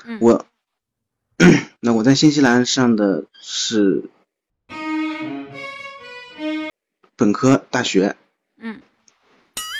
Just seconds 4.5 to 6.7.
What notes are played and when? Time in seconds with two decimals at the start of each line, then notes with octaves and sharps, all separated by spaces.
4.70 D#4
5.23 C#3
5.53 C#5
6.01 B4
6.36 D#4